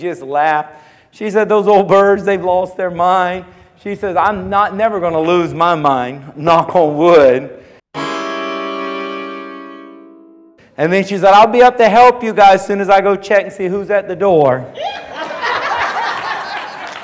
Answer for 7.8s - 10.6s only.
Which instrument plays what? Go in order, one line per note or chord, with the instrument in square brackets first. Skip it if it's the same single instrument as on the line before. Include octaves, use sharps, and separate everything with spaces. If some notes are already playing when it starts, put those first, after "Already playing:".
[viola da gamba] G3 C#4 [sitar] G#3 A#3 E4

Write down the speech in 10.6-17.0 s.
And then she said, I'll be up to help you guys as soon as I go check and see who's at the door.